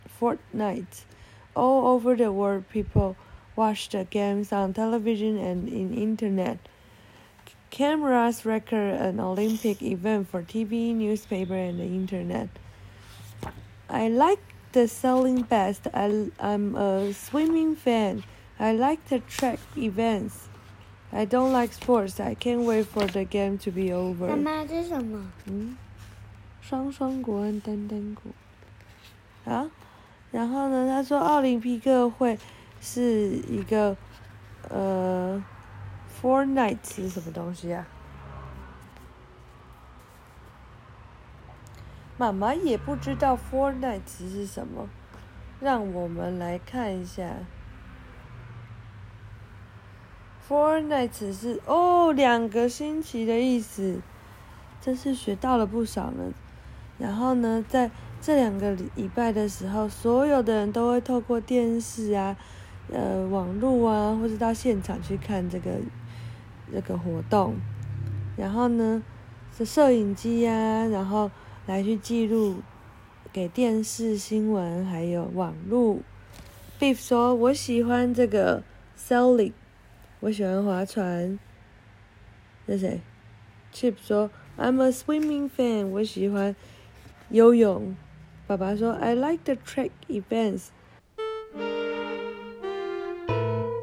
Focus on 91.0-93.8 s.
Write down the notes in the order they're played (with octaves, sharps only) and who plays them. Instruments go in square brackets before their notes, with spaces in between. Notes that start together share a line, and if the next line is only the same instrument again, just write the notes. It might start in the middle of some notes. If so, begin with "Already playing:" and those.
[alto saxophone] A4
[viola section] G#3 A#4 [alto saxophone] D4
[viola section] F4 [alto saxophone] G4
[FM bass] A2 [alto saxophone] A3 [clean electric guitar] A#4 B4